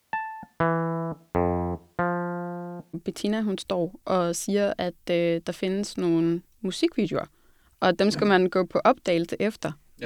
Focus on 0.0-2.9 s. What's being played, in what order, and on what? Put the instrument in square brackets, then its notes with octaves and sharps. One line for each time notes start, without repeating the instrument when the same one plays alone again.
[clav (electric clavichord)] A5
E3
F2
F3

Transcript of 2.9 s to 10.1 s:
Bettina hun står og siger, at øh, der findes nogle musikvideoer, og dem skal ja. man gå på opdagelse efter ja.